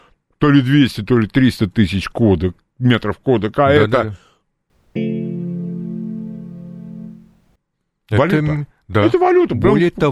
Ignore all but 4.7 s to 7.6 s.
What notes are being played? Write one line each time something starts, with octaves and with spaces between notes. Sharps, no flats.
C#3 F3 A3